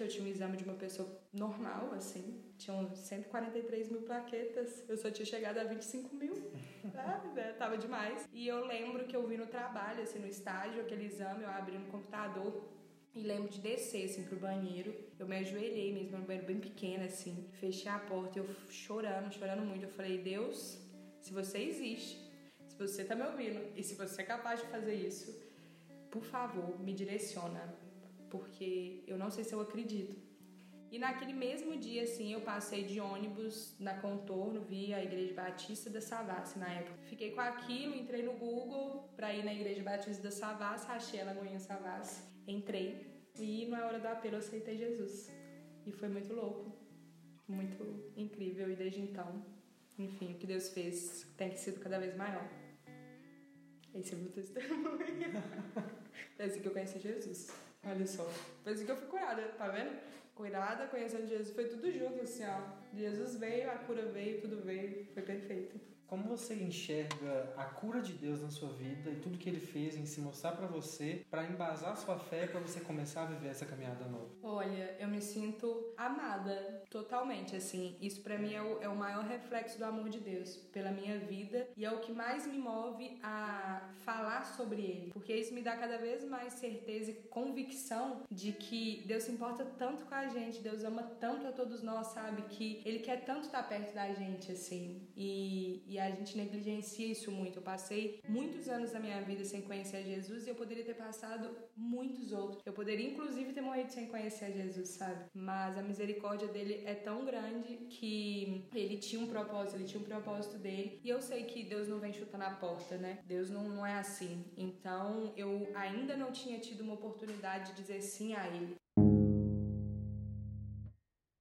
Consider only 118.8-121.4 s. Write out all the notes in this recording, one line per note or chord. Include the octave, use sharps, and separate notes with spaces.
D2 G#2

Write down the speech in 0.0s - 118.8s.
Eu tinha um exame de uma pessoa normal, assim. Tinham 143 mil plaquetas. Eu só tinha chegado a 25 mil. ah, né? Tava demais. E eu lembro que eu vi no trabalho, assim, no estágio, aquele exame, eu abri no computador. E lembro de descer, assim, pro banheiro. Eu me ajoelhei mesmo, era um banheiro bem pequeno, assim. Fechei a porta, eu chorando, chorando muito. Eu falei, Deus, se você existe, se você tá me ouvindo e se você é capaz de fazer isso, por favor, me direciona, porque eu não sei se eu acredito. E naquele mesmo dia, assim, eu passei de ônibus na Contorno, vi a Igreja Batista da Savassi na época. Fiquei com aquilo, entrei no Google pra ir na Igreja Batista da Savassi, achei a Lagoinha Savassi. Entrei e na hora do apelo eu aceitei Jesus. E foi muito louco, muito incrível. E desde então, enfim, o que Deus fez tem sido cada vez maior. Esse é o meu testemunho. é assim que eu conheci Jesus. Olha só. Foi assim que eu fui curada, tá vendo? Curada, conhecendo Jesus, foi tudo junto, assim, ó. Jesus veio, a cura veio, tudo veio, foi perfeito. Como você enxerga a cura de Deus na sua vida e tudo que ele fez em se mostrar para você, para embasar sua fé para você começar a viver essa caminhada nova? Olha, eu me sinto amada totalmente, assim. Isso para mim é o, é o maior reflexo do amor de Deus pela minha vida e é o que mais me move a falar sobre ele, porque isso me dá cada vez mais certeza e convicção de que Deus se importa tanto com a gente, Deus ama tanto a todos nós, sabe? Que ele quer tanto estar perto da gente, assim. E, e a gente negligencia isso muito. Eu passei muitos anos da minha vida sem conhecer Jesus e eu poderia ter passado muitos outros. Eu poderia, inclusive, ter morrido sem conhecer Jesus, sabe? Mas a misericórdia dele é tão grande que ele tinha um propósito, ele tinha um propósito dele. E eu sei que Deus não vem chutar na porta, né? Deus não, não é assim. Então eu ainda não tinha tido uma oportunidade de dizer sim a ele.